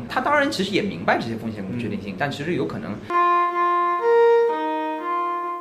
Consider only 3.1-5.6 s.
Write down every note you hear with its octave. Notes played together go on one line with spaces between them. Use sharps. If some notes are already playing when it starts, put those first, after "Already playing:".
Already playing: F4
F4
A#4
D#4
F4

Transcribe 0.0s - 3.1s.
他当然其实也明白这些风险不确定性，但其实有可能